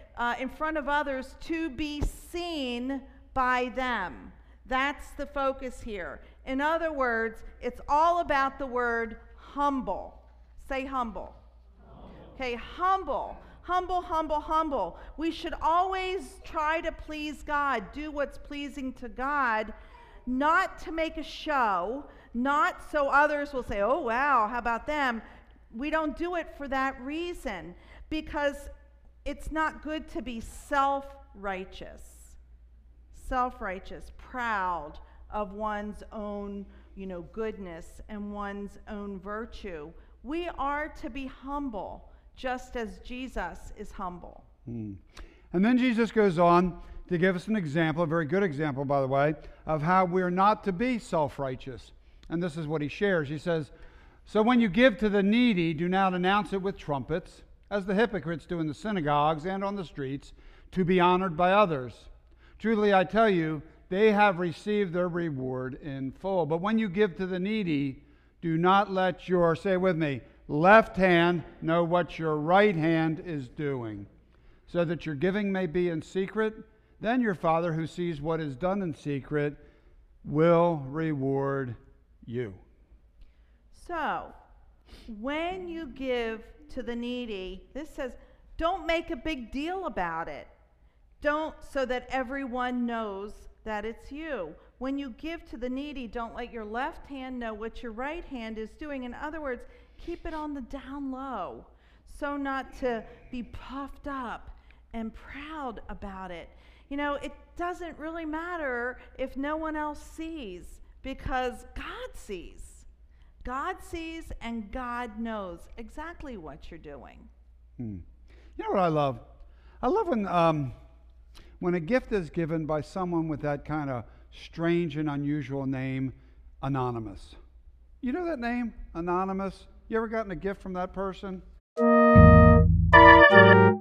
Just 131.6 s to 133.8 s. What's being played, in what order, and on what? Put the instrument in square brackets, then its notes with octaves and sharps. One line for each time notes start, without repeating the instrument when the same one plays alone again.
[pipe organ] A#3 [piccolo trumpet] D#5
[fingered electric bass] G#1 E2
[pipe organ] E4 A#4 [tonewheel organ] D5 [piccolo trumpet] B5
[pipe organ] G#2 F#3 G4 [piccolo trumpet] A#4